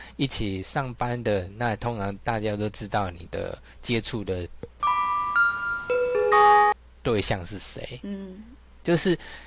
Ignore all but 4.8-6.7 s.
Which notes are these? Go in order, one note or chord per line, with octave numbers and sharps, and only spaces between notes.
B5 D6
F6
B4
G#4
G#5 C#6 D#6 A#6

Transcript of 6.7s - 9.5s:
对象是谁？嗯，就是